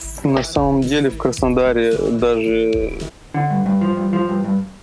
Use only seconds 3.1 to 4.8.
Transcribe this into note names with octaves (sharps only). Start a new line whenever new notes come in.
D3
G2
G2
F3
G2
F3
G2
G2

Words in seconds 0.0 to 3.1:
На самом деле в Краснодаре даже